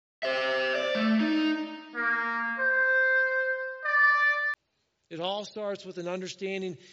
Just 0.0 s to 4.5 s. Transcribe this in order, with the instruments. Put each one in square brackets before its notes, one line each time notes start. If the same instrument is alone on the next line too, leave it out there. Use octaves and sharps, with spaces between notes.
[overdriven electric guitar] C5 E5
D5
A3
D#4
[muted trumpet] A#3
C5
D5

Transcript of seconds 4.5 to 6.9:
It all starts with an understanding